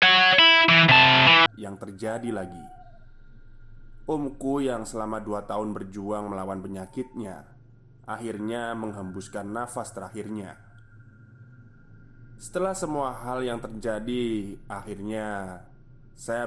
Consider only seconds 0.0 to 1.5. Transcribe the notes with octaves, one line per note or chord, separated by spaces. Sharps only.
C#5 F#5
E4
E3
C3 A5
E3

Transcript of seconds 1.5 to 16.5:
yang terjadi lagi. Omku yang selama dua tahun berjuang melawan penyakitnya akhirnya menghembuskan nafas terakhirnya. Setelah semua hal yang terjadi, akhirnya saya